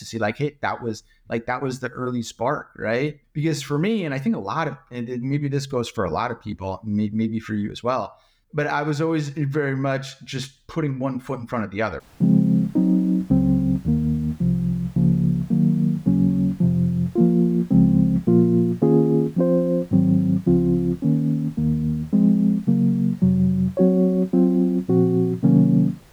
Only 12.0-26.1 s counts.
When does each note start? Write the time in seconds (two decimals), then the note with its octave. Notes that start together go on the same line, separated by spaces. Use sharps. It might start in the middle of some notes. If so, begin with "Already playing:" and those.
12.20 C#3 F3 G#3 C4
12.75 F#3 C4 D#4
13.30 C#2 C#3 F#3 C4
13.85 D#2 D#3 A#3
14.40 C2 C3 F3
14.96 C#2 C#3 F3 A#3
15.50 D#3 F#3 A#3
16.06 D#2 C#3 F#3 A#3 C#4
16.60 F2 C3 F3
17.15 F3 A#3 F4
17.71 C#2 C#3 F3 G#3 C4
18.27 A#2 F3 A#3 F4
18.82 D#3 A#3 C#4 F4 G#4
19.36 F3 C4 F4 C5
19.91 G#2 D#3 F#3 C4
20.46 C#2 C#3 F3 C4 F4
21.02 D#3 A#3 C#4
21.57 D#2 D#3 A#3
22.13 F3 G#3 C4
22.67 C#3 F#3 A#3
23.22 F2 C3 F#3
23.77 F#3 C4 F#4 C#5
24.33 F#3 C4 F4
24.88 A#2 F3 C4 F#4
25.43 C3 D#3 F#3 A#3 C#4